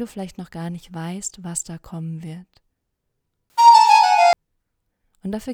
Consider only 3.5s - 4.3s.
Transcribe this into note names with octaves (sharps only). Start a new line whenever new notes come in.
A#5
A5
G#5
F#5
F5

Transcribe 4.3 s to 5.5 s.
Und dafür